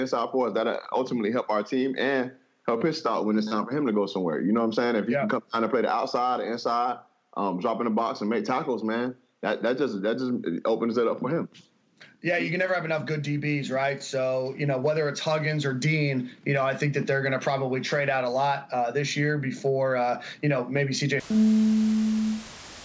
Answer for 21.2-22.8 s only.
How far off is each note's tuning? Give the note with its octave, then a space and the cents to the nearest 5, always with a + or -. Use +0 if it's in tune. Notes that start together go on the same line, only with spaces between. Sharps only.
A3 -20